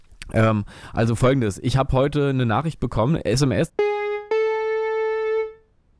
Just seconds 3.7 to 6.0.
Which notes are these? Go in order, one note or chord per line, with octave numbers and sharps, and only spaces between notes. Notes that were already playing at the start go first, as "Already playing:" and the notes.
G#4
A4